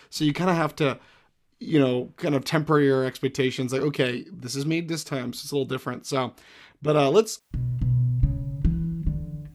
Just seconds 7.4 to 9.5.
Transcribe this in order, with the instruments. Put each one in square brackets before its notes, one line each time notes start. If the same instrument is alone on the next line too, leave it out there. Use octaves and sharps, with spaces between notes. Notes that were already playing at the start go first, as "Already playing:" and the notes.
[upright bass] B2
B2
C#3
E3
D3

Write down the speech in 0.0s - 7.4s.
So you kind of have to you know kind of temper your expectations like okay this is made this time so it's a little different. So But uh, let's.